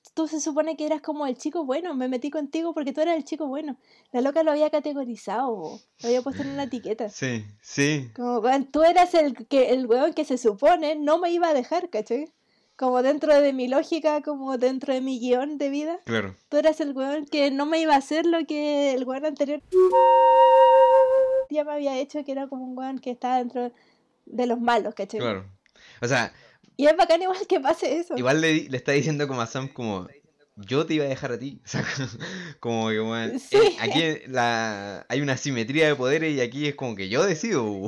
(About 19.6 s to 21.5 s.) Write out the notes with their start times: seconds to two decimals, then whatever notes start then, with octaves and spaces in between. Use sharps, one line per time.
19.73 F#4
19.92 C5 A#5